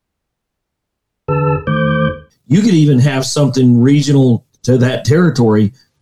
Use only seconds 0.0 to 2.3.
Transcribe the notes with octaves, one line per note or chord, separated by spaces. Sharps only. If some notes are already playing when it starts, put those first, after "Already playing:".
E2 D3 G#4 B4 A5 E6
E2 D#3 A3 C5 D6 G6